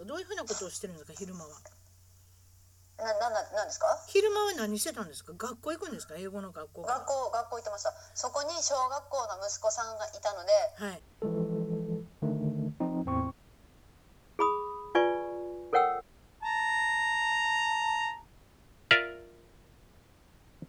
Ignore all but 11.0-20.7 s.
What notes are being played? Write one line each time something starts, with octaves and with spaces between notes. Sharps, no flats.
E3 F3 G#3 A4
D3 D#3 A3
F3 C4 D#4
E2 A2 C4 C#6
G#4 B5 D#6
F4 B4 D5 G#5 C#6
A4 A#4 C#5 F#5 G5 E6
A5 A#5
F4 A#4 D5 E5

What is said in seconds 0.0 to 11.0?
どういうふうなことをしてるんですか？昼間は。ななななんですか？昼間は何してたんですか？学校行くんですか？英語の学校学校学校行ってました。そこに小学校の息子さんがいたので、はい。